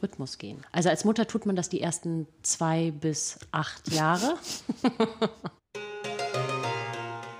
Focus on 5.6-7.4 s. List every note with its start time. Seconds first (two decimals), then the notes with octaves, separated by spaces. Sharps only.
5.75 G#3
6.04 G#3 F5
6.19 F5
6.34 C3 D#5
6.49 D#5
6.63 A#2 F5
6.93 A#2
7.23 A#2